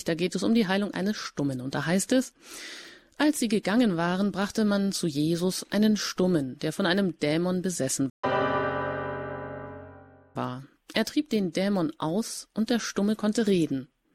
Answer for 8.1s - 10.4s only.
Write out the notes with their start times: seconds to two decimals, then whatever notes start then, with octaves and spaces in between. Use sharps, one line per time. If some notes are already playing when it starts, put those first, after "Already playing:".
8.23 F#1 C4 G4 D5 D#5 B5